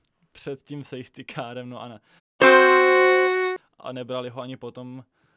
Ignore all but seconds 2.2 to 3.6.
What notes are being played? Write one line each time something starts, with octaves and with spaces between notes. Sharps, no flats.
C4 F#4 C5